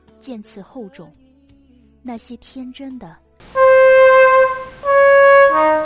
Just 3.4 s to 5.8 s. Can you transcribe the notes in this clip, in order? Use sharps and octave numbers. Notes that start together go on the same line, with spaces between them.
C5
C#5
D#4